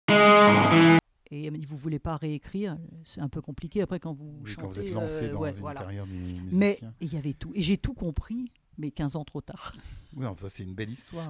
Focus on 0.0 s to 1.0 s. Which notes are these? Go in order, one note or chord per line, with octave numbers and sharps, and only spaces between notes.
G#3
C2 G#2
E3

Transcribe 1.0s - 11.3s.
Et elle me dit, vous voulez pas réécrire? C'est un peu compliqué après quand vous chantez. Quand vous êtes lancé euh, dans une carrière musicien. Mais il y avait tout. Et j'ai tout compris, mais 15 ans trop tard. Oui, ça c'est une belle histoire.